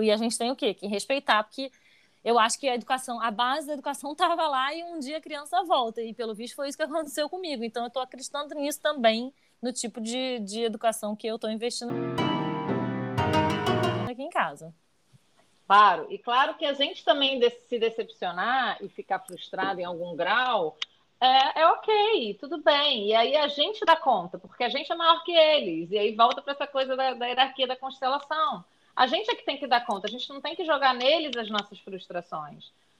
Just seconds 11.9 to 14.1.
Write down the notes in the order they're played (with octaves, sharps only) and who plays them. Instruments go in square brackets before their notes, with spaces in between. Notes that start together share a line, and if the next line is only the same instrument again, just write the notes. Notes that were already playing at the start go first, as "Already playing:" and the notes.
Already playing: [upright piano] C3 F3 A#3 C#4 F4
[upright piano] D#3 G3 A#3 D4 G4 [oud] E4
[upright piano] B2 G3 C4 E4
[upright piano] G#2 D#3 G#3 [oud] D#4
[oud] D#4
E4
[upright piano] A#2 F3 A#3 D#4 [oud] F#4
[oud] F4